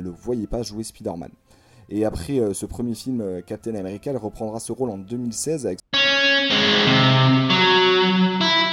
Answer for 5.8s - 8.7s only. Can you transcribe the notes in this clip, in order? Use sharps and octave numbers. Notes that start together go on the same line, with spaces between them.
C#4
G#3 C4
C3
F#3
E4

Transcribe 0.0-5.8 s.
le voyait pas jouer Spider-Man. Et après euh, ce premier film, euh, Captain America, reprendra ce rôle en 2016 avec